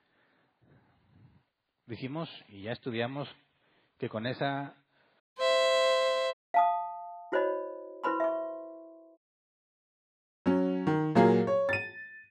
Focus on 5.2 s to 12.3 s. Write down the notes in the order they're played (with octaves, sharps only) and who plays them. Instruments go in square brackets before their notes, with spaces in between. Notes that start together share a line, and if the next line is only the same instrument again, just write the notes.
[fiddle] C5 E5
[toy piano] F5 A5 D#6
E4 F#4 C5 C#5 D#5 B5
E4 B4 C5 B5 C6
E5 C#6
[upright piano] F#3 C#4
D#3
A#2 F#3 A#3 G#4
C#5
A6 D#7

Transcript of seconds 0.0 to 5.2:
Dijimos y ya estudiamos que con esa